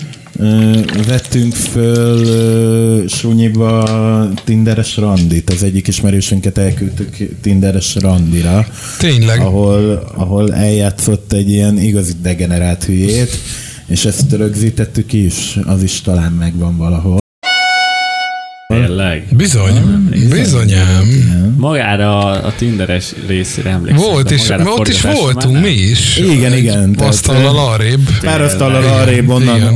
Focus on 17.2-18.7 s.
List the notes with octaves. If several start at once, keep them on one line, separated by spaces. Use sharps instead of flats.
F#5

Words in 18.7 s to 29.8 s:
Tényleg. Bizony, bizonyám. Magára a, a Tinderes részére emlékszem. Volt, és ott is voltunk már mi is. Igen, igen, Asztallal ö, arrébb. Pár asztallal arrébb onnan, Igen.